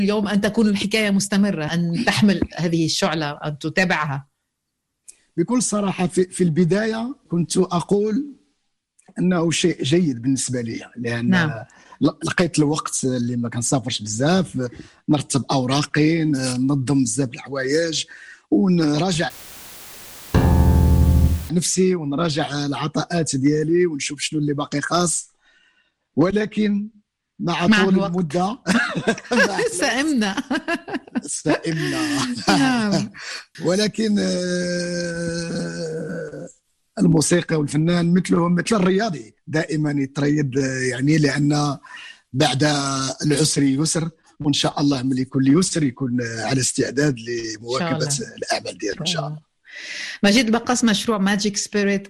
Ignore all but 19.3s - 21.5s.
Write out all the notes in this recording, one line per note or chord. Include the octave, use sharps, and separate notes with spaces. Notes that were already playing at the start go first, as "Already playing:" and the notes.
D#1 C2 F2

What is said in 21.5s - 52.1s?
نفسي ونراجع العطاءات ديالي ونشوف شنو اللي باقي خاص. ولكن مع, مع طول الوقت. المدة سئمنا سئمنا نعم. ولكن آه، الموسيقى والفنان مثلهم مثل الرياضي دائما يتريد يعني لأن بعد العسر يسر وإن شاء الله ملي يكون يسر يكون على استعداد لمواكبة الأعمال ديالو إن شاء الله. مجيد البقاس مشروع Magic Spirit